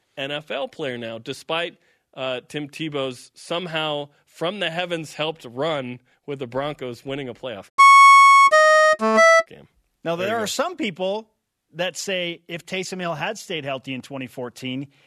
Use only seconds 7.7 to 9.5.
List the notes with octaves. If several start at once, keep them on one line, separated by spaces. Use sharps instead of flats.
C#6
D#5
A3
E5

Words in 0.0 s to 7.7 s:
NFL player now, despite uh, Tim Tebow's somehow from the heavens helped run with the Broncos winning a playoff